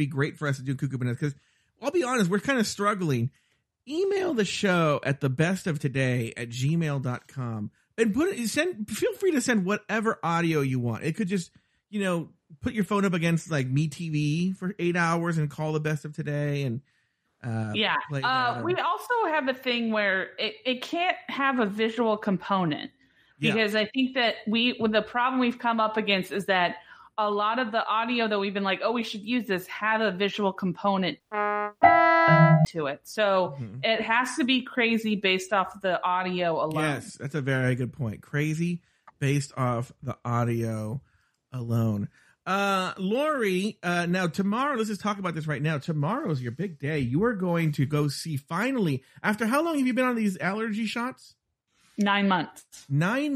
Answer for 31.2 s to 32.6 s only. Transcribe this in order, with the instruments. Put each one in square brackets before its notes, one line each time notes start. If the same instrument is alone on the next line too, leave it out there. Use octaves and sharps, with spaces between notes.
[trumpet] G#3
[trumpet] E4 [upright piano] F5 G5 B6
[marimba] D#3 E3